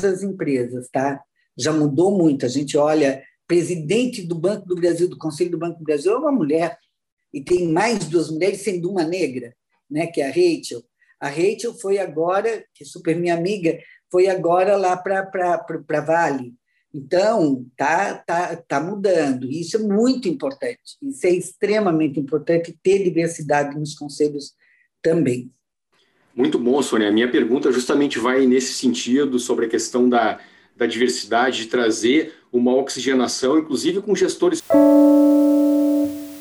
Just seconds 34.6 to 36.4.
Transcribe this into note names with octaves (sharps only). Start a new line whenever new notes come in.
D4 C#5 E5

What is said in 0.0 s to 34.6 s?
as empresas, tá? Já mudou muito. A gente olha, presidente do Banco do Brasil, do Conselho do Banco do Brasil, é uma mulher, e tem mais duas mulheres, sendo uma negra, né, que é a Rachel. A Rachel foi agora, que é super minha amiga, foi agora lá para Vale, então, tá, tá, tá mudando. Isso é muito importante. Isso é extremamente importante ter diversidade nos conselhos também. Muito bom, Sônia. A minha pergunta justamente vai nesse sentido, sobre a questão da, da diversidade, de trazer uma oxigenação, inclusive com gestores